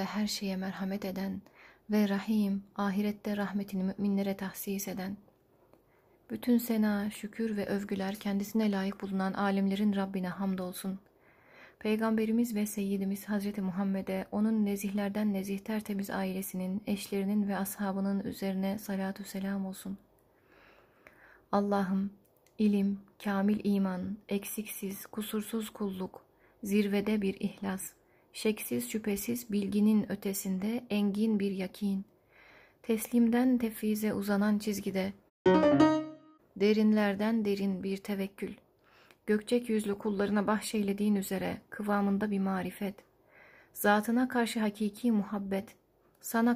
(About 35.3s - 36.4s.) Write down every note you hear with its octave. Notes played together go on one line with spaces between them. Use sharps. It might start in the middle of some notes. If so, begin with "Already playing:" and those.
F#3
D#4
D4
C#3
D#4